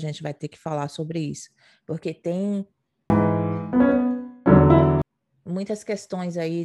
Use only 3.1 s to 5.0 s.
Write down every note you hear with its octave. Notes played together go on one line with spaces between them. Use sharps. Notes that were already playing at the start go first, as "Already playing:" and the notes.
Already playing: G#2 E3
B3
C#4
B3
E2 D3 F#3 C#4
E4